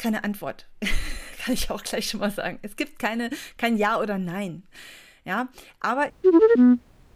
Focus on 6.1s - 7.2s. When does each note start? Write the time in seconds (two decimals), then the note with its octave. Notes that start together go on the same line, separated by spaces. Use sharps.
6.24 F#4
6.32 E4
6.40 A4
6.48 A#4
6.57 B3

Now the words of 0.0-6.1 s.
keine Antwort. kann ich auch gleich schon mal sagen. Es gibt keine, kein Ja oder Nein. Ja, aber